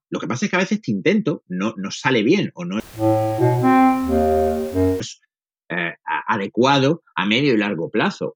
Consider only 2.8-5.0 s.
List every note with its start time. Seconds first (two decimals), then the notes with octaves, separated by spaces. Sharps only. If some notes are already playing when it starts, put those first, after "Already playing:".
2.96 A2
3.40 B2
3.61 C4
4.05 D#2
4.71 F#2